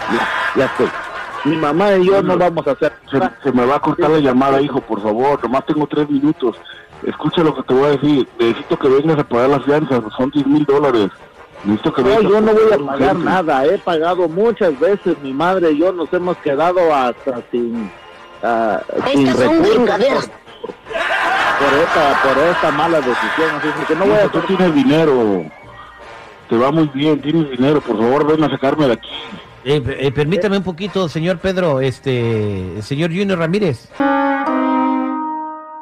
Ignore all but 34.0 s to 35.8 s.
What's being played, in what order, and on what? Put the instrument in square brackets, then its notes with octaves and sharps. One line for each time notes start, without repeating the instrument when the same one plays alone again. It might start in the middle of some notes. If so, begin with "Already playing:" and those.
Already playing: [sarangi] C#4 [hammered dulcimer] D4
[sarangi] C4 [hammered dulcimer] D#4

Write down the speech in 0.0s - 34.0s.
ya, ya estoy. Mi mamá y yo no vamos a hacer se, se me va a cortar la llamada, hijo, por favor. Nomás tengo tres minutos. Escucha lo que te voy a decir. Necesito que vengas a pagar las fianzas. Son 10 mil dólares. Necesito que No, vengas. yo no voy a pagar urgente. nada, he pagado muchas veces, mi madre y yo nos hemos quedado hasta sin, ah, sin recursos por, esta, por esta mala decisión, así que no voy a tú tienes dinero. Te va muy bien, tienes dinero. Por favor, ven a sacarme de aquí. Eh, eh, permítame un poquito, señor Pedro, este, señor Junior Ramírez.